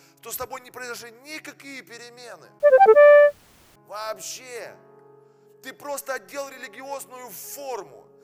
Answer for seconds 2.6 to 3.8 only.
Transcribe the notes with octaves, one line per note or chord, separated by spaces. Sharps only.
D5
C5
G5
A4
D5